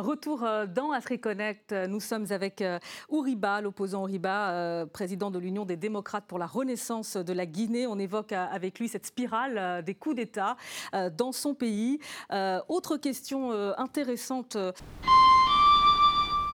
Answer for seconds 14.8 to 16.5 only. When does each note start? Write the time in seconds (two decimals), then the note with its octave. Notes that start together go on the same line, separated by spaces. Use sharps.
15.05 C6
15.49 D6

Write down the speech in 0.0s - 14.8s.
Retour euh, dans AfriConnect. Nous sommes avec euh, Ouriba, l'opposant Ouriba, euh, président de l'Union des démocrates pour la renaissance de la Guinée. On évoque avec lui cette spirale des coups d'État dans son pays. Autre question intéressante,